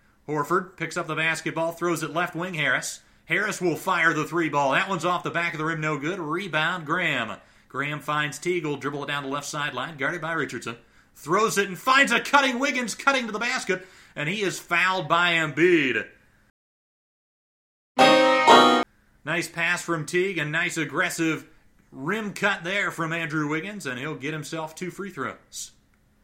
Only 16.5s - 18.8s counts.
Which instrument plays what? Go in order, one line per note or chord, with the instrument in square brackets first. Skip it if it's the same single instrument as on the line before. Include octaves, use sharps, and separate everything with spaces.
[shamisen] D#3 G4 [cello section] C4 D#4 [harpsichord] C5 C#5 D#6
[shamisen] F#3 A#4 A#5 [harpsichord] B3 C#4 F4